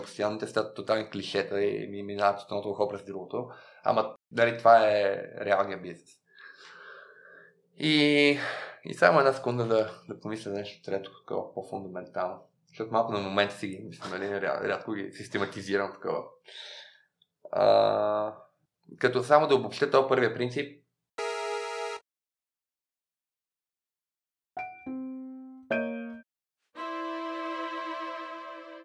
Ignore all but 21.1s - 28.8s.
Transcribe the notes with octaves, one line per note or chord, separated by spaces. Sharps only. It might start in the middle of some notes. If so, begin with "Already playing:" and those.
G#4 A#4 E5
F#5 D7
C4
A#3 C#5 D#5 G6 D7 D#7
E4 C5 D5 C6